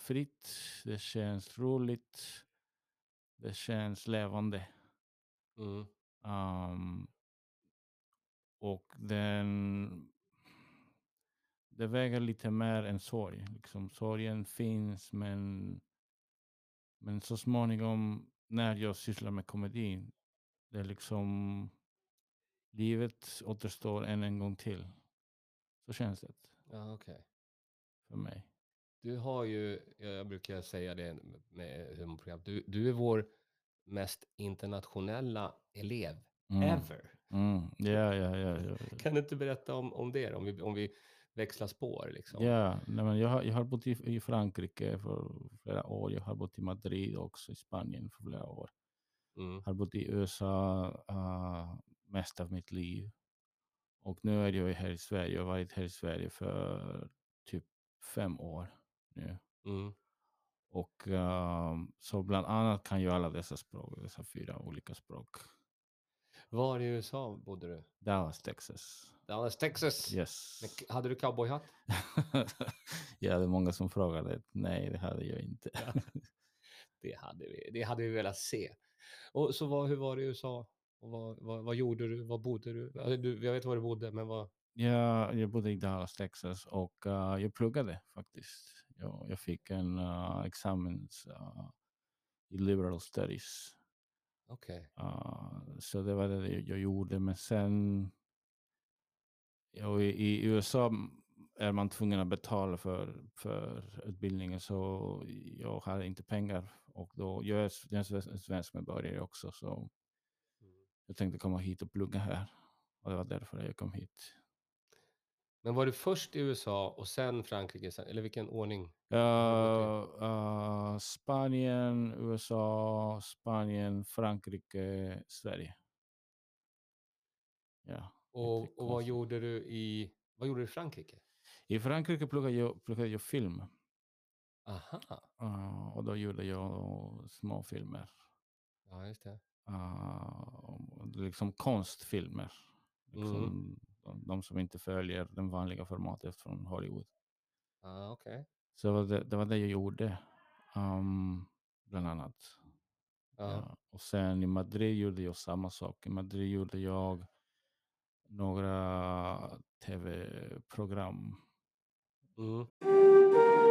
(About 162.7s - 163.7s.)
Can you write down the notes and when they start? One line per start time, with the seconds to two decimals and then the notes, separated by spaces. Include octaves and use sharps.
162.84 G4
163.33 A#4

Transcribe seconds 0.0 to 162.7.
fritt, det känns roligt, det känns levande. Mm. Um, och den, det väger lite mer än sorg. Liksom, sorgen finns men, men så småningom när jag sysslar med komedin, det är liksom livet återstår än en gång till. Så känns det Ja, okej. för mig. Du har ju, jag brukar säga det med humorprogram, du, du är vår mest internationella elev Mm. ever. Mm. Ja, ja, ja. ja. Kan du inte berätta om, om det om vi, om vi växlar spår? Liksom? Ja, nej, men jag, har, jag har bott i, i Frankrike för flera år. Jag har bott i Madrid också, i Spanien för flera år. Mm. Har bott i USA uh, mest av mitt liv. Och nu är jag här i Sverige. Jag har varit här i Sverige för typ fem år nu. Mm. Och ehm, så bland annat kan jag alla dessa språk, dessa fyra olika språk. Var i USA bodde du? Dallas, Texas. Dallas, Texas. Yes. Men hade du cowboyhatt? ja, det är många som frågade. Nej, det hade jag inte. Det hade vi, det hade vi velat se. Och så vad, hur var det i USA? Och vad, vad, vad gjorde du? Var bodde du? Alltså, du? Jag vet var du bodde, men vad? Ja, jag bodde i Dallas, Texas och eh, jag pluggade faktiskt. Jag, jag fick en uh, examen uh, i liberal studies. Okej. Uh, så det var det jag gjorde. Men sen ja, i, i USA är man tvungen att betala för, för utbildningen så jag har inte pengar och då jag är jag är en svensk medborgare också så Mm. jag tänkte komma hit och plugga här och det var därför jag kom hit. Men var du först i USA och sen Frankrike, sen, eller vilken ordning? Uh, uh, Spanien, USA, Spanien, Frankrike, Sverige. Ja. Och, och vad gjorde du i, vad gjorde du i Frankrike? I Frankrike pluggade jag, pluggade jag film Aha, uh, och då gjorde jag små filmer. ja just det. Uh, liksom konstfilmer. Liksom Mm. De, som inte följer den vanliga formatet från Hollywood. Ah, okej. Så det var det, var det jag gjorde. Um, bland annat. Ja. Ja. Och sen i Madrid gjorde jag samma sak. I Madrid gjorde jag några tv-program. Mm.